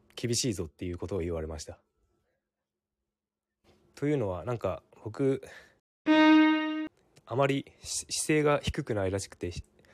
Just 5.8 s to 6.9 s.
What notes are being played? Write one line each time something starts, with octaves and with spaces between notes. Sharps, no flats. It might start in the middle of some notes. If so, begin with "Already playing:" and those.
D#4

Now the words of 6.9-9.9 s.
あまり姿勢が低くないらしくて